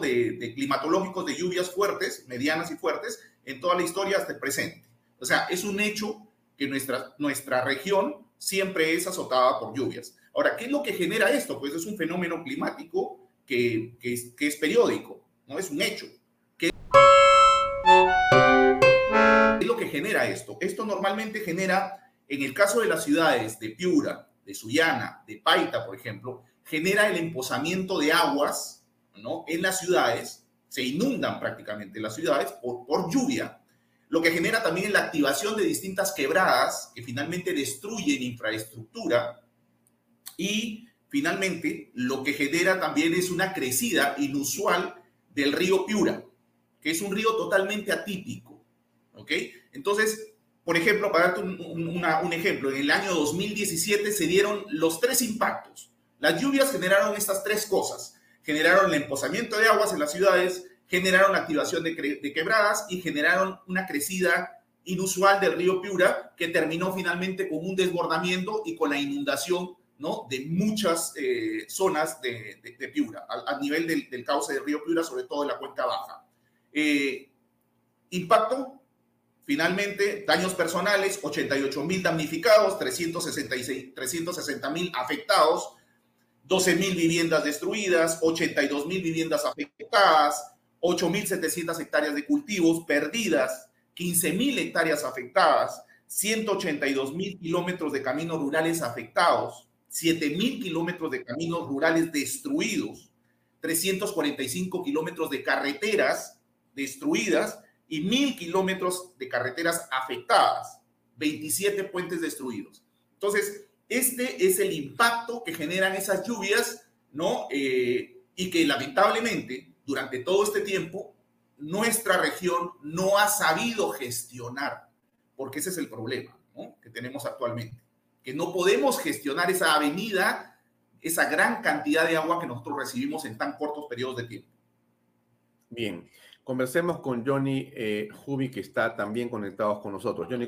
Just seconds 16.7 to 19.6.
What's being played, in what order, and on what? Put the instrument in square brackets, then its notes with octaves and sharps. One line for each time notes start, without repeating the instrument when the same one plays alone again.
[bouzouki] C#5 [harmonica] C6 E6
[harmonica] F#3 A5
F#5
[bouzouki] C4 G4 D5
C5
[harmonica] A3 C#4 G#4